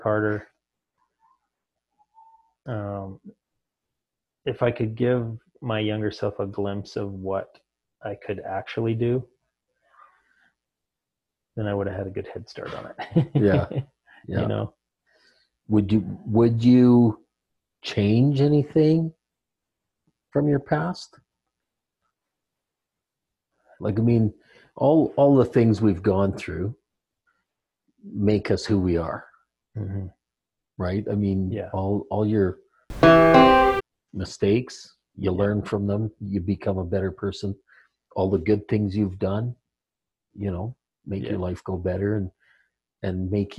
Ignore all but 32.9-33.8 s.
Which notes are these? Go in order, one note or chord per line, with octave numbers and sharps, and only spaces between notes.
E3 G4
C4